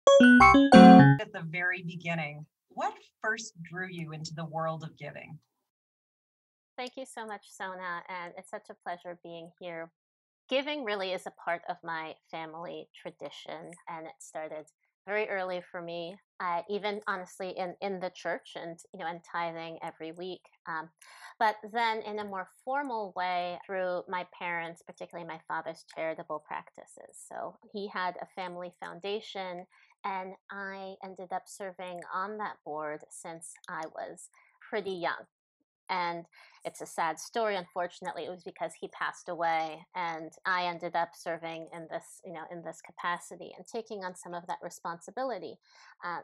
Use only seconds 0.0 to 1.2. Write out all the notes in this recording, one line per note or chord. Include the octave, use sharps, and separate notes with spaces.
C#5
B3 F#6
C2 G5 C6 C#6 E6 C#7
C#4
F#3 A3 C4 C5 F#5
C#3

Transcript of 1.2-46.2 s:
at the very beginning. What first drew you into the world of giving? Thank you so much, Sona. And it's such a pleasure being here. Giving really is a part of my family tradition, and it started very early for me. Uh, even honestly in, in the church and you know and tithing every week um, but then in a more formal way through my parents particularly my father's charitable practices so he had a family foundation and i ended up serving on that board since i was pretty young and it's a sad story unfortunately it was because he passed away and i ended up serving in this you know in this capacity and taking on some of that responsibility uh,